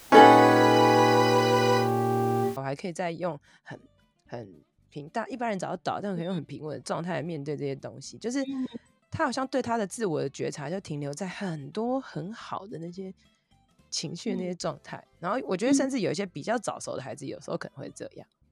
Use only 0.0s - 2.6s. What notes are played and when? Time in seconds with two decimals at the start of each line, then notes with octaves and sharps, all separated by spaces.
0.12 A#2 C#4 D#4 G4 A4 B4 F#5 B5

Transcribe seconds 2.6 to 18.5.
我还可以再用很。很平淡，一般人找得到，但可以用很平稳的状态来面对这些东西。就是他好像对他的自我的觉察就停留在很多很好的那些情绪那些状态。然后我觉得，甚至有一些比较早熟的孩子，有时候可能会这样。